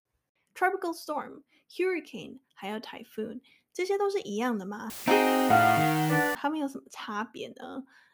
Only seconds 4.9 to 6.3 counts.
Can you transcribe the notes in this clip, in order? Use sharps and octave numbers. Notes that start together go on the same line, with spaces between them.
C4 D#4 F#4 G#4
A2 A3 F5 F#5
D#3
D4 B4 D5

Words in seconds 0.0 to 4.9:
Tropical storm，hurricane，还有 typhoon，这些都是一样的吗？